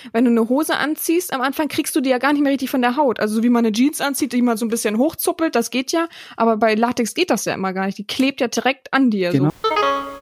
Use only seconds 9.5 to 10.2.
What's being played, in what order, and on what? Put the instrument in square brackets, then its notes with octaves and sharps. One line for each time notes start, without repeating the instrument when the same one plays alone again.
[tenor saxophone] A4
D#4
G#4
C#4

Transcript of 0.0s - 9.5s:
Wenn du eine Hose anziehst, am Anfang kriegst du die ja gar nicht mehr richtig von der Haut. Also so wie man eine Jeans anzieht, die man so ein bisschen hochzuppelt, das geht ja. Aber bei Latex geht das ja immer gar nicht. Die klebt ja direkt an dir genau.